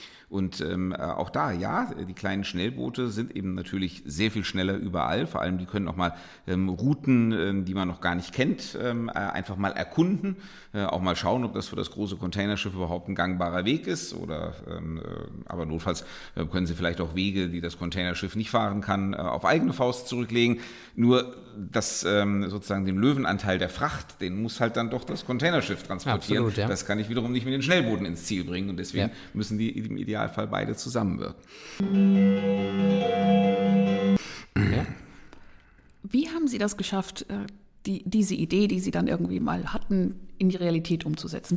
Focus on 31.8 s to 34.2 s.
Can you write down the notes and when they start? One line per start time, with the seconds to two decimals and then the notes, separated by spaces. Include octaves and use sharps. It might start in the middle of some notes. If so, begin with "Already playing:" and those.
Already playing: G3
31.94 E3
32.15 G2
32.37 E3
32.57 G2
32.79 E3
32.89 C4
33.01 G2 A#3
33.22 E3
33.43 G2
33.65 E3
33.86 G2 C4